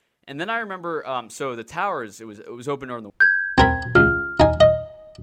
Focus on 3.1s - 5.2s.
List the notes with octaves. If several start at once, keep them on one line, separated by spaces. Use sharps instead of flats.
G6 G#6
C4 A#4 B5 G#6
C#2 F6
D#4 G#5
D#5